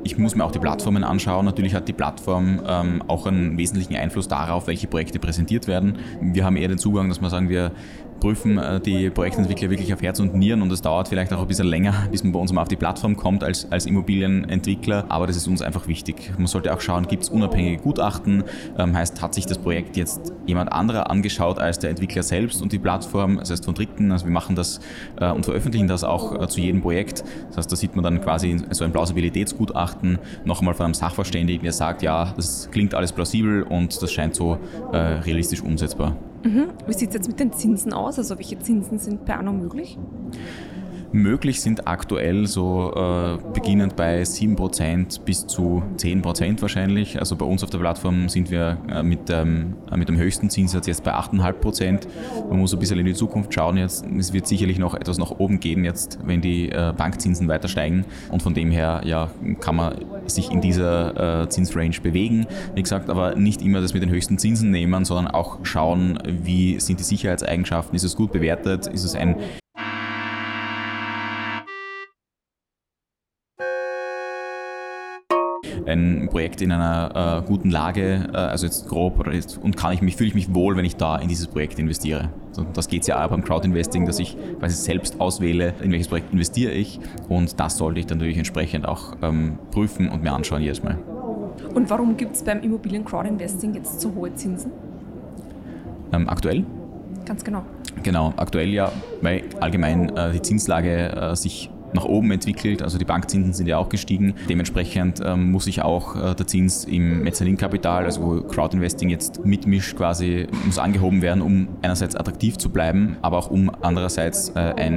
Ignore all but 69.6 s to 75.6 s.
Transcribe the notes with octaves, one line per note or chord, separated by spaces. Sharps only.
G#2 A3 A#3 D4 E4 A#5
G4
F#4 C5 G#5 G6
F4 C#5 D#5 A#5